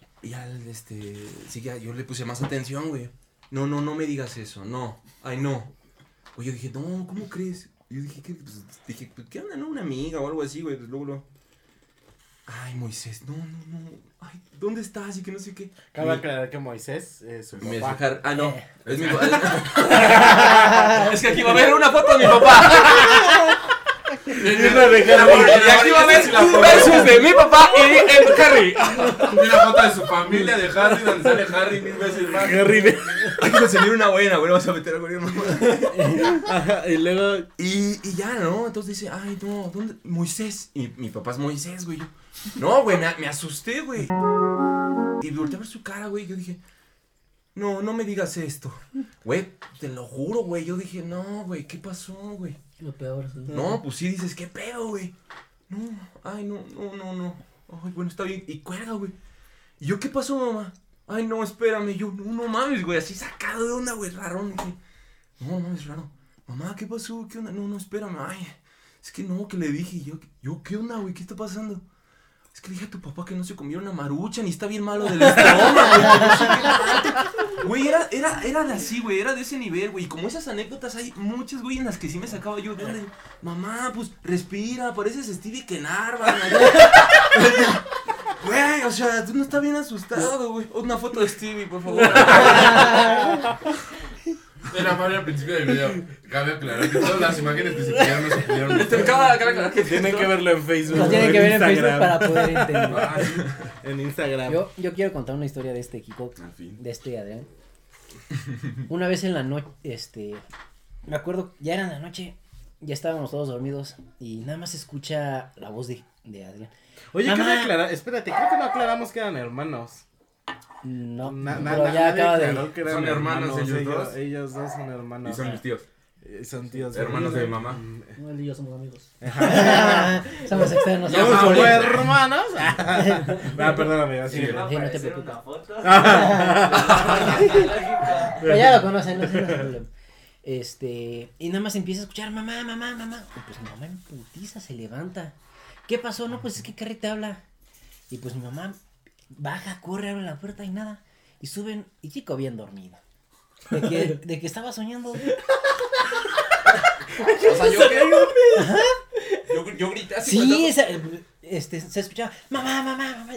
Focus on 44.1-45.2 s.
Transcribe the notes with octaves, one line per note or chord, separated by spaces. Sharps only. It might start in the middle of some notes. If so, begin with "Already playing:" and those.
Already playing: F#3
G#4
F#4
C#4
A#3